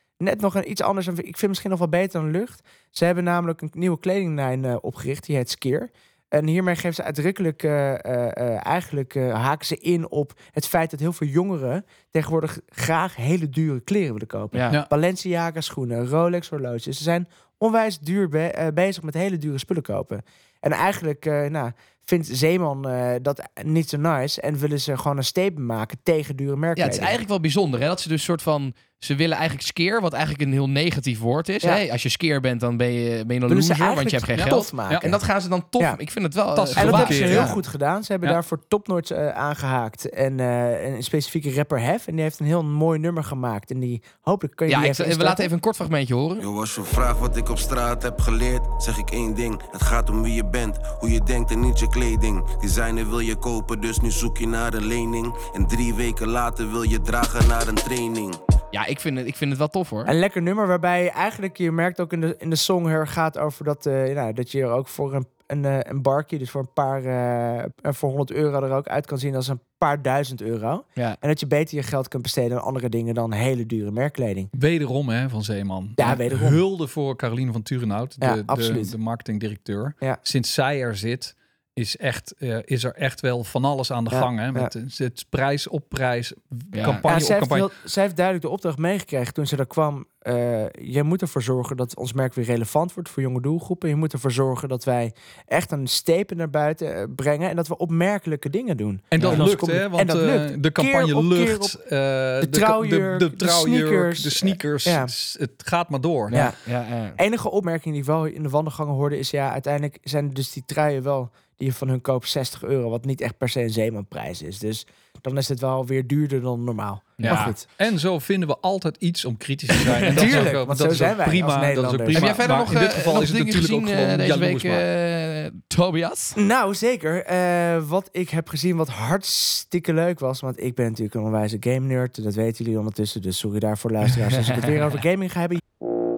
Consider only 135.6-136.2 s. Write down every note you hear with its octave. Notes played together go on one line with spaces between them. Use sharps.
A#1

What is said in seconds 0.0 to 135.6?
net nog een iets anders. En ik vind misschien nog wel beter dan lucht. Ze hebben namelijk een nieuwe kledinglijn eh, opgericht. Die heet Skeer. En hiermee geven ze uitdrukkelijk, eh, eh, eh, eigenlijk eh, haken ze in op het feit dat heel veel jongeren tegenwoordig graag hele dure kleren willen kopen. ja. Ja. Balenciaga schoenen, Rolex horloges. Ze zijn onwijs duur be- bezig met hele dure spullen kopen. En eigenlijk eh, nou, vindt Zeeman eh, dat niet zo nice. En willen ze gewoon een statement maken tegen dure merken. Ja, het is eigenlijk wel bijzonder hè, dat ze dus soort van... Ze willen eigenlijk skeer, wat eigenlijk een heel negatief woord is. Ja. Hè? Als je skeer bent, dan ben je, ben je een loser, want je hebt geen geld. maken. En dat gaan ze dan tof... Ja. Ik vind het wel... eh. En dat hebben ze heel ja. goed gedaan. Ze hebben Ja. daarvoor topnotch eh, aangehaakt. En eh, een specifieke rapper Hef. En die heeft een heel mooi nummer gemaakt. En die hopelijk kun je Ja, die ik, even we laten even een kort fragmentje horen. Yo, als je vraagt wat ik op straat heb geleerd, zeg ik één ding. Het gaat om wie je bent, hoe je denkt en niet je kleding. Designer wil je kopen, dus nu zoek je naar een lening. En drie weken later wil je dragen naar een training. Ja, ik vind het, ik vind het wel tof hoor. Een lekker nummer waarbij eigenlijk, je merkt ook in de, in de song erg gaat over dat, eh, nou, dat je er ook voor een, een, eh, een barkie, dus voor een paar, eh, voor 100 euro er ook uit kan zien als een paar duizend euro. Ja. En dat je beter je geld kunt besteden aan andere dingen dan hele dure merkkleding. Wederom hè, van Zeeman. Ja, wederom. Hulde voor Caroline van Turenhout, de, Ja, de, absoluut. de marketingdirecteur. Ja. Sinds zij er zit, is, echt, eh, is er echt wel van alles aan de Ja, gang. Hè? ja. Met het, het prijs op prijs, Ja. campagne Ja, zij, op heeft campagne. heel- zij heeft duidelijk de opdracht meegekregen toen ze er kwam. eh, je moet ervoor zorgen dat ons merk weer relevant wordt voor jonge doelgroepen. Je moet ervoor zorgen dat wij echt een stepen naar buiten eh, brengen. En dat we opmerkte dingen doen. En dat En lukt, hè? Want dat eh, lukt. de campagne op lucht. eh, de, trouwjurk, de, de, de trouwjurk, sneakers. de sneakers. Ja. Het, gaat maar door. Ja. Ja, ja. Enige opmerking die ik wel in de wandelgangen hoorde is ja, uiteindelijk zijn dus die truien wel die je van hun koopt 60 euro, wat niet echt per se een zeemanprijs is. Dus dan is het wel weer duurder dan normaal. Ja. Maar goed. En zo vinden we altijd iets om kritisch te zijn. En dat is Tuurlijk, ook, want dat zo is zijn wij prima. als dat is ook prima. Heb jij verder Maar nog, in dit eh, geval nog is het dingen natuurlijk gezien ook eh, gewoon deze week, eh, Tobias? Nou, zeker. Eh, wat ik heb gezien wat hartstikke leuk was. Want ik ben natuurlijk een onwijze game nerd. Dat weten jullie ondertussen. Dus sorry daarvoor luisteraars als ik het weer over gaming ga hebben.